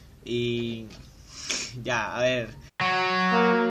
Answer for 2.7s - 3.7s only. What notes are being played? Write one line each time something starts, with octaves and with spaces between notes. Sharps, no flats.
F#3
A#3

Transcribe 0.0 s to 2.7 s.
y ya, a ver,